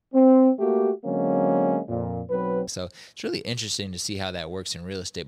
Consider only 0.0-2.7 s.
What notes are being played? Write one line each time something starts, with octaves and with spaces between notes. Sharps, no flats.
C4
A3 A#3 F#4 G4
D3 F#3 G#3 A#3 C4 C#4
F2 A#2
B1 F#3 C4 B4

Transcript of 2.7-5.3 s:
So it's really interesting to see how that works in real estate.